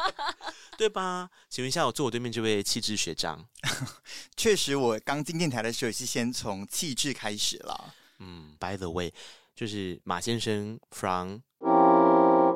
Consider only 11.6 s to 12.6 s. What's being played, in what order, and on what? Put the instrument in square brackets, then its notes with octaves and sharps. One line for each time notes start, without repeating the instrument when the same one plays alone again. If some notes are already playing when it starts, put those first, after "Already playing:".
[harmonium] F3 C4 C#4 E4 G4 A#4